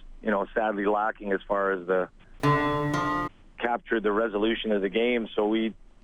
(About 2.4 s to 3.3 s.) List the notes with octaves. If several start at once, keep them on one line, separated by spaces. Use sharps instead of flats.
D3
F3